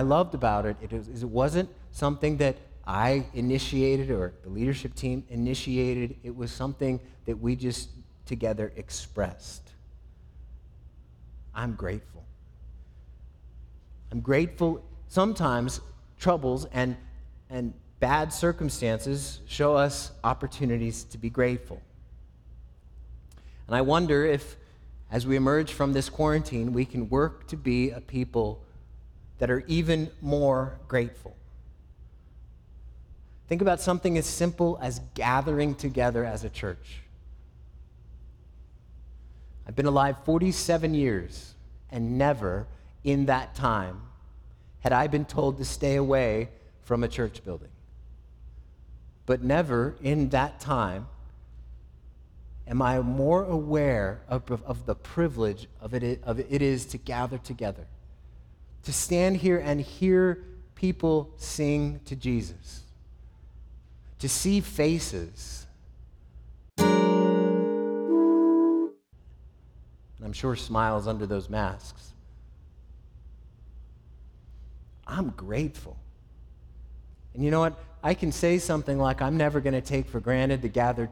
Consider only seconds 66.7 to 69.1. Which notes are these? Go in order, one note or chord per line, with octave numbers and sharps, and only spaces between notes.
F#3 G#3 D4 A#4
E4